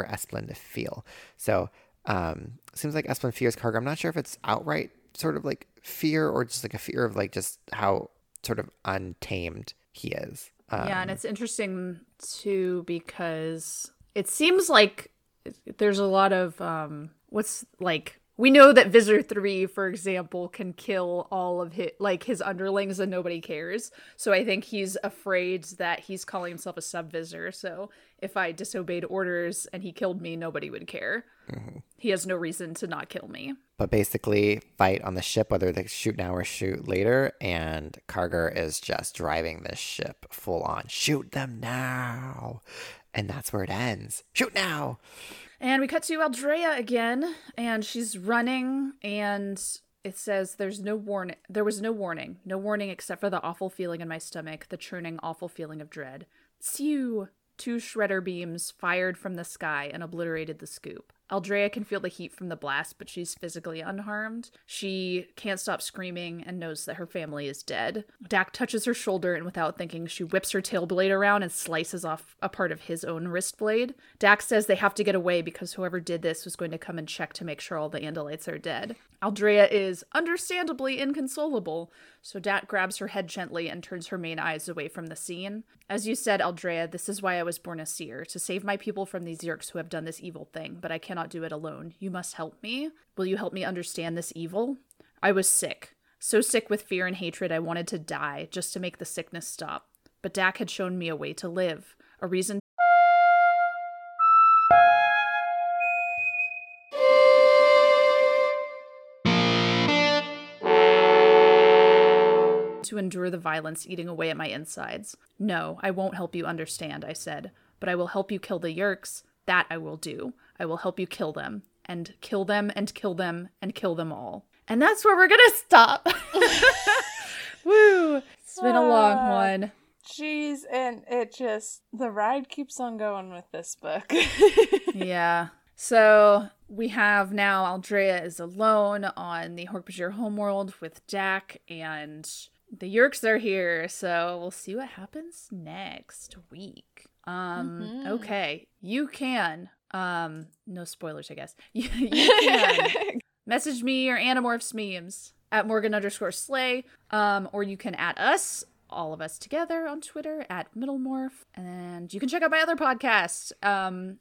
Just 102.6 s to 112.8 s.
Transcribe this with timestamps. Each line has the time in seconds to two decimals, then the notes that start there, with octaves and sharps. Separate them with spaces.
102.80 F5
104.19 E6
104.71 F5 G#5
105.80 D#7
106.98 C5 D5
109.26 F3 A#3
109.88 D4
110.64 E2 F#3 A4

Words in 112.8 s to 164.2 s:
to endure the violence eating away at my insides. No, I won't help you understand, I said, but I will help you kill the Yeerks. That I will do. I will help you kill them, and kill them, and kill them, and kill them all. And that's where we're gonna stop. Woo! It's been a long Ah. one. Jeez, and it just the ride keeps on going with this book. yeah. So we have now Aldrea is alone on the Hork-Bajir homeworld with Jack, and the Yeerks are here. So we'll see what happens next week. Um. Okay, you can. Um. No spoilers, I guess. You, can message me or Animorphs memes at Morgan underscore Slay. Um. Or you can at us all of us together on Twitter at Middlemorph. And you can check out my other podcast, um,